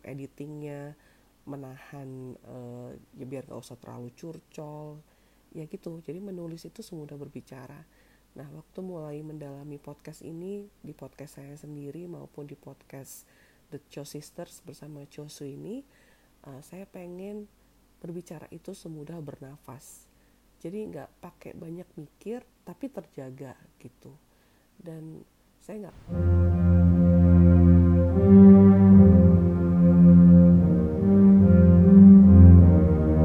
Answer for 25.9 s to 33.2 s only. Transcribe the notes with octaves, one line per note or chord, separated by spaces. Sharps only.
F2 F3
F2 F3
F2 F3
G2 G3
F2 F3
F2 F3
D#2 D#3
G2 G3
F2 F3
G2 G3
F2 F3
D#2 D#3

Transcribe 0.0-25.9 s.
editingnya, menahan uh, ya biar gak usah terlalu curcol ya gitu. Jadi menulis itu semudah berbicara. Nah waktu mulai mendalami podcast ini di podcast saya sendiri maupun di podcast The Cho Sisters bersama Cho Su ini uh, saya pengen berbicara itu semudah bernafas. Jadi nggak pakai banyak mikir tapi terjaga gitu. Dan saya